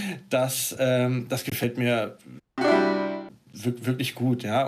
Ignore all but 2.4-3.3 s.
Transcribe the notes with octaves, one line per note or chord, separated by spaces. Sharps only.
C3 G3 D4 E4 F#4